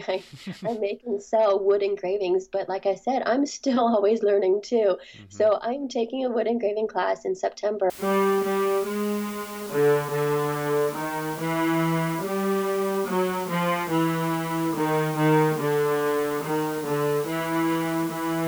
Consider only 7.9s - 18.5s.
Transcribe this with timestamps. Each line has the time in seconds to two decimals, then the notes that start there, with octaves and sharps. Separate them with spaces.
8.01 G3
8.44 G3
8.86 G#3
9.70 D3
10.12 D3
10.96 D#3
11.39 E3
12.23 G3
13.07 F#3
13.49 F3
13.91 E3
14.75 D#3
15.17 D#3
15.59 D3
16.43 D#3
16.86 D3
17.27 E3
18.11 E3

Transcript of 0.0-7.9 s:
I, I make and sell wood engravings, but like I said, I'm still always learning too. Mm-hmm. So I'm taking a wood engraving class in September.